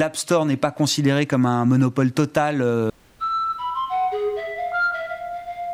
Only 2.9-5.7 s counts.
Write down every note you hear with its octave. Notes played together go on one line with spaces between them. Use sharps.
E6
B5
C6
F#5
G#4
E5
F5
F6
E5
F5
F5
F5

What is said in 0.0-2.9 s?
l'App Store n'est pas considéré comme un monopole total